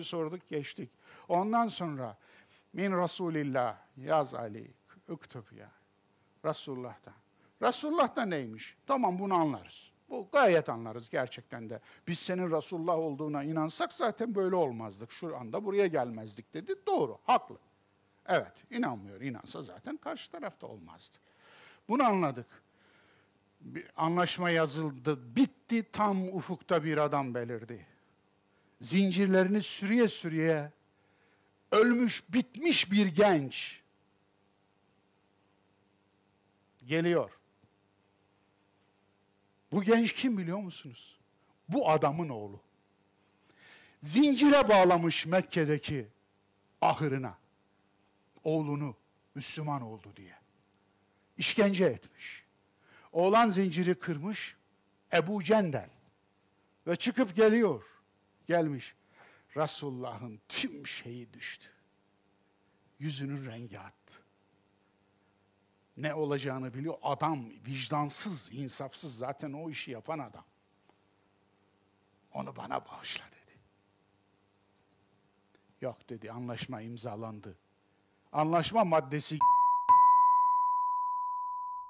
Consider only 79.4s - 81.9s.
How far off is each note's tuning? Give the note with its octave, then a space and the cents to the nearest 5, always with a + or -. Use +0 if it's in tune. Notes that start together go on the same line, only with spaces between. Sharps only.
B5 +0
B5 +10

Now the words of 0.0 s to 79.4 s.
sorduk geçtik. Ondan sonra min Resulillah yaz Ali üktüb ya. Resulullah'ta. Resulullah da neymiş? Tamam bunu anlarız. Bu gayet anlarız gerçekten de. Biz senin Resulullah olduğuna inansak zaten böyle olmazdık. Şu anda buraya gelmezdik dedi. Doğru, haklı. Evet, inanmıyor. İnansa zaten karşı tarafta olmazdı. Bunu anladık. Bir anlaşma yazıldı, bitti. Tam ufukta bir adam belirdi. Zincirlerini sürüye sürüye ölmüş, bitmiş bir genç geliyor. Bu genç kim biliyor musunuz? Bu adamın oğlu. Zincire bağlamış Mekke'deki ahırına oğlunu Müslüman oldu diye. İşkence etmiş. Oğlan zinciri kırmış Ebu Cendel ve çıkıp geliyor. Gelmiş. Resulullah'ın tüm şeyi düştü. Yüzünün rengi attı. Ne olacağını biliyor. Adam vicdansız, insafsız zaten o işi yapan adam. Onu bana bağışla dedi. Yok dedi anlaşma imzalandı. Anlaşma maddesi